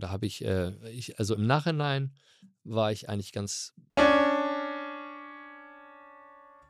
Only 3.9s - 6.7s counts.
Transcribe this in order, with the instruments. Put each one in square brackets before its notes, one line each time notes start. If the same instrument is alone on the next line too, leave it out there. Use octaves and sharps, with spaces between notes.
[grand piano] C#4 D4